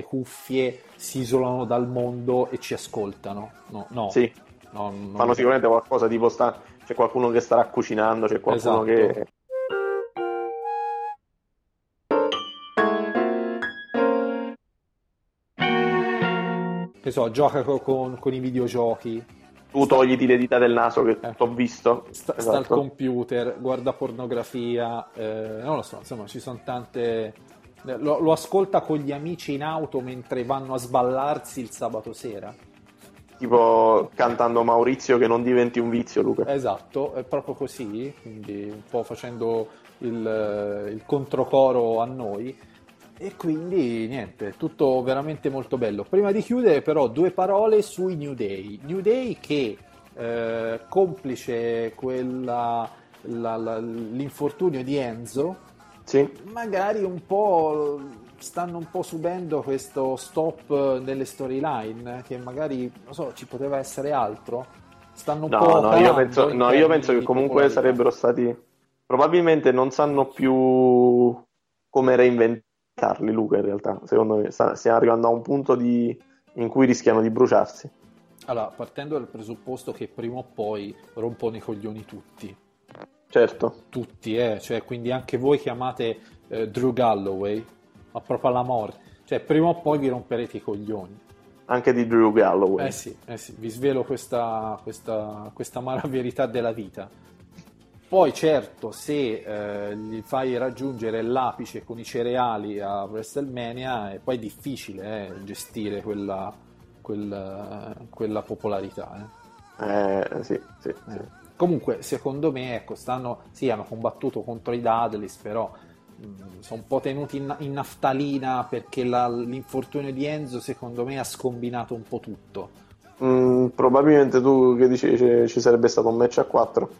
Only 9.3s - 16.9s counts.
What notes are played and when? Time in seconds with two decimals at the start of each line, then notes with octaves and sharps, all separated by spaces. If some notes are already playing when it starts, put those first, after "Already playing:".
9.51 C5
9.70 G4 A#4 C5 F6
10.17 F4 A#4 G5
10.63 G#5
12.11 D4 A4 A#4 C5 C#5
12.32 D6 F#7 G7
12.77 G#3 A3 E4 F#5 C#6 G#6
13.15 A#3 C4 F4 F#4 E5
13.62 G#6
13.94 A#3 C4 C#4 A#4 C5
15.60 E2 A#3 F#4 F#5 G5
16.22 F3 A#4 F5